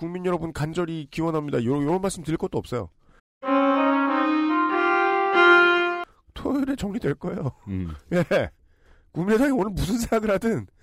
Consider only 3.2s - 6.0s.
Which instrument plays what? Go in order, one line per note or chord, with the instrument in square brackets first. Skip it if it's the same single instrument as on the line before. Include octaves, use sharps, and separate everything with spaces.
[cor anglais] C4 [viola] C#4
[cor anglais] C4
D#4
C#4
[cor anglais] C4 [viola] D#4
[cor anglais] F4
[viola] F4 [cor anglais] G4
[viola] F4